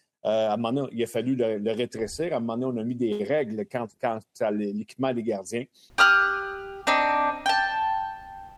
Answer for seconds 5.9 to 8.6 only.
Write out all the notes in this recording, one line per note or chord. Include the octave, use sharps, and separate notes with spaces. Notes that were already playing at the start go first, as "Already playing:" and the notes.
G4 D#6 F6 F#6
C4 D4 D#4
G5 A5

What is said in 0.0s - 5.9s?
euh, à un moment donné, il a fallu le, rétrécir. À un moment donné, on a mis des règles quand à l'équipement des gardiens.